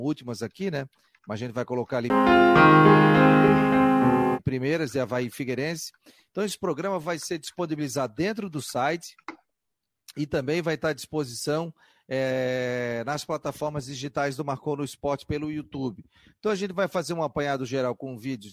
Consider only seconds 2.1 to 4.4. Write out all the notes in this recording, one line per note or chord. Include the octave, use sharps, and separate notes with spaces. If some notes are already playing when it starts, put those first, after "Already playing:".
Already playing: G#3 C4 A#5 C6
F4
D#3
G#3
C4
G#3
C4
B2